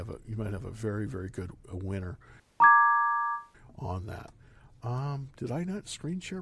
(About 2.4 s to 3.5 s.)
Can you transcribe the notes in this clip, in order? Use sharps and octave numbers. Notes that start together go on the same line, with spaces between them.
A#5 D6 G#6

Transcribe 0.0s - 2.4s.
have a you might have a very very good winner